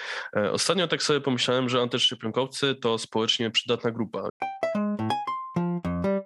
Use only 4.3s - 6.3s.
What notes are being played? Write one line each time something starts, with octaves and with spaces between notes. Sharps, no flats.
G5
E5
G#3
A2
G#5
C6
F3
F2
G3